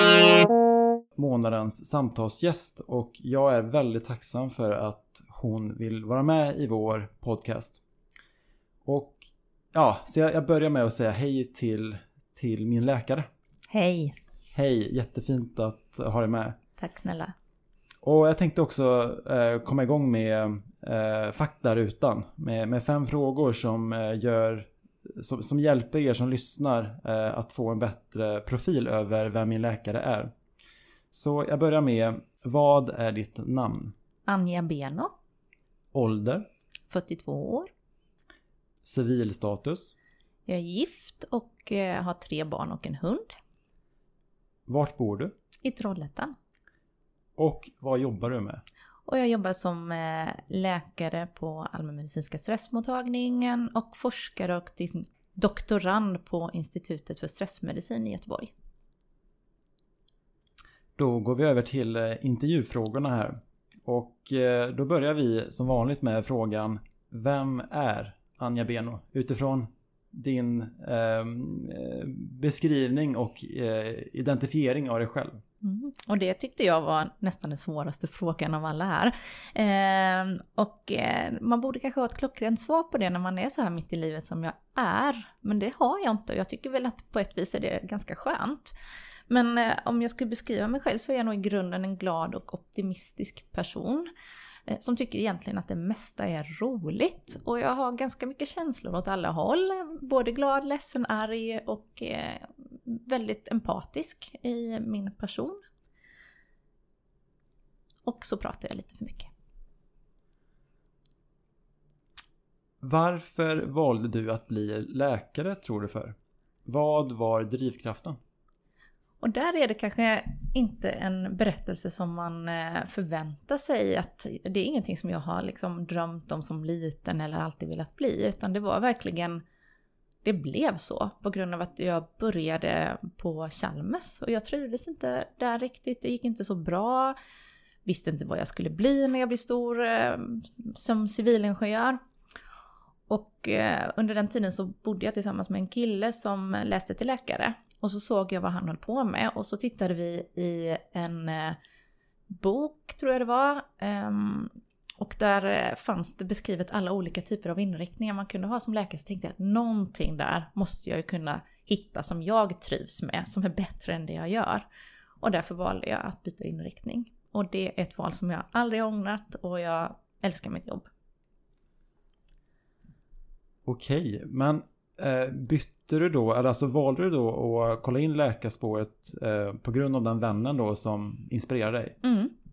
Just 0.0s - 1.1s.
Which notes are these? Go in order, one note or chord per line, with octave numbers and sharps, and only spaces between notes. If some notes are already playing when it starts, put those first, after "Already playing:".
Already playing: F3 G#3
A#3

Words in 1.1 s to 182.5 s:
månadens samtalsgäst och jag är väldigt tacksam för att hon vill vara med i vår podcast. Och ja, så jag, jag börjar med att säga hej till, till min läkare. Hej! Hej, jättefint att ha dig med. Tack snälla. Och jag tänkte också eh, komma igång med eh, faktarutan. Med, med fem frågor som, eh, gör, som, som hjälper er som lyssnar eh, att få en bättre profil över vem min läkare är. Så jag börjar med, vad är ditt namn? Anja Beno, Ålder? 42 år. Civilstatus? Jag är gift och eh, har tre barn och en hund. Vart bor du? I Trollhättan. Och vad jobbar du med? Och jag jobbar som eh, läkare på allmänmedicinska stressmottagningen och forskare och doktorand på Institutet för stressmedicin i Göteborg. Då går vi över till eh, intervjufrågorna här. Och då börjar vi som vanligt med frågan Vem är Anja Beno? Utifrån din eh, beskrivning och eh, identifiering av dig själv. Mm. Och det tyckte jag var nästan den svåraste frågan av alla här. Eh, och eh, man borde kanske ha ett klockrent svar på det när man är så här mitt i livet som jag är. Men det har jag inte och jag tycker väl att på ett vis är det ganska skönt. Men eh, om jag skulle beskriva mig själv så är jag nog i grunden en glad och optimistisk person. Eh, som tycker egentligen att det mesta är roligt. Och jag har ganska mycket känslor åt alla håll. Både glad, ledsen, arg och eh, väldigt empatisk i min person. Och så pratar jag lite för mycket. Varför valde du att bli läkare tror du för? Vad var drivkraften? Och där är det kanske inte en berättelse som man eh, förväntar sig att det är ingenting som jag har liksom drömt om som liten eller alltid velat bli, utan det var verkligen det blev så på grund av att jag började på Chalmers och jag trivdes inte där riktigt. Det gick inte så bra. visste inte vad jag skulle bli när jag blev stor eh, som civilingenjör. Och eh, under den tiden så bodde jag tillsammans med en kille som läste till läkare. Och så såg jag vad han höll på med och så tittade vi i en eh, bok, tror jag det var. Um, och där eh, fanns det beskrivet alla olika typer av inriktningar man kunde ha som läkare. Så tänkte jag att någonting där måste jag ju kunna hitta som jag trivs med, som är bättre än det jag gör. Och därför valde jag att byta inriktning. Och det är ett val som jag aldrig ångrat och jag älskar mitt jobb. Okej, men eh, bytte du då, eller alltså valde du då att kolla in läkarspåret eh, på grund av den vännen då som inspirerade dig? Mm,